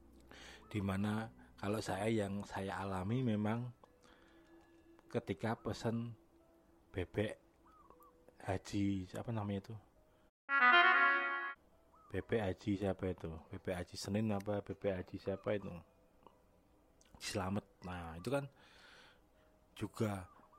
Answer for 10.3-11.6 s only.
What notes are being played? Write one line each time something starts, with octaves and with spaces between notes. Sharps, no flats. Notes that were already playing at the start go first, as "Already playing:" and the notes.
C#4
B3
F4
F#4
C#4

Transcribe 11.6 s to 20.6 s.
Bebek haji siapa itu? Bebek haji Senin apa bebek haji siapa itu? Selamat. Nah itu kan juga